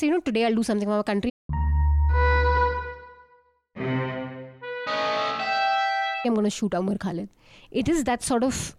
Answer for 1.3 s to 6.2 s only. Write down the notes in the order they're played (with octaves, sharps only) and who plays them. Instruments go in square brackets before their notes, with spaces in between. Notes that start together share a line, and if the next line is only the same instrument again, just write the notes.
[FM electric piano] D2 A#5
[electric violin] B4
[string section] C3
[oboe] B4
[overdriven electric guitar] A3 C#4 [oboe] D#5
[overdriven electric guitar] E5 [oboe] G5